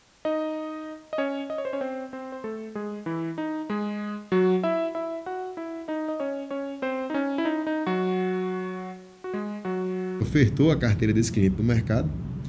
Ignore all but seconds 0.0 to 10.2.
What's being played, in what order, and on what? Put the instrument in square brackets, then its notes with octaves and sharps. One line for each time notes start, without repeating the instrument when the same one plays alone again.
[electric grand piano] D#4 D#5
D#5
C#4 C#5
D#5
C#5
C5
C#4 C#5
C4 C5
C4 C5
C5
A3 A4
G#3 G#4
E3 E4
D#4
G#3 G#4
F#3 F#4
E4 E5
E4 E5
F#4 F#5
E4 E5
D#4 D#5
D#5
C#4 C#5
C#4 C#5
C4 C5
D#4
C#4
E4
D#4
D#4
F#3 F#4
F#4
G#3 G#4
F#3 F#4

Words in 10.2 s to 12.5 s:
ofertou a carteira desse cliente no mercado